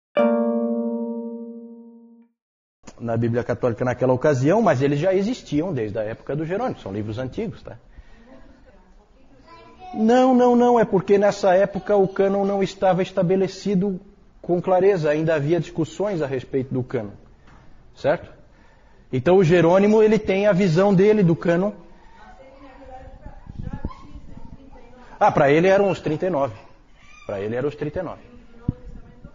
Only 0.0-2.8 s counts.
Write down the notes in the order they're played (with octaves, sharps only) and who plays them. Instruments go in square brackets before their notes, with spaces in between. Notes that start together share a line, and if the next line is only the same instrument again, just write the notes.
[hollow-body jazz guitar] A3 A#3 D5